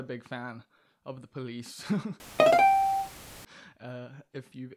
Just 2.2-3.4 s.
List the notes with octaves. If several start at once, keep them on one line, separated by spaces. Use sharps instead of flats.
D#5
E5
F5
G5